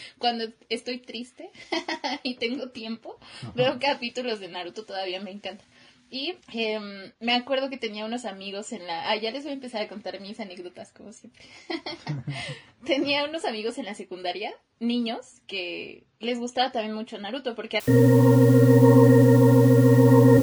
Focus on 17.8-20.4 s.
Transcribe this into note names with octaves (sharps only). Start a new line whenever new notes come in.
B2 C4 C#4 A#4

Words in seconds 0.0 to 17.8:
cuando estoy triste y tengo tiempo, veo capítulos de Naruto, todavía me encanta. Y em, me acuerdo que tenía unos amigos en la... Ah, ya les voy a empezar a contar mis anécdotas, como siempre. tenía unos amigos en la secundaria, niños, que les gustaba también mucho Naruto, porque a